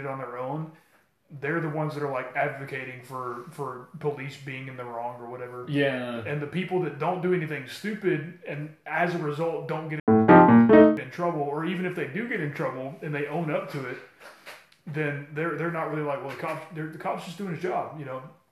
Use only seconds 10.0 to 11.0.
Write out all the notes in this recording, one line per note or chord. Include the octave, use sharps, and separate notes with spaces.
A2
F3 C4 D#4 G4
A#2
A3 D#4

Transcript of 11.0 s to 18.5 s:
in trouble or even if they do get in trouble and they own up to it then they're they're not really like well the cops they're, the cops just doing his job you know?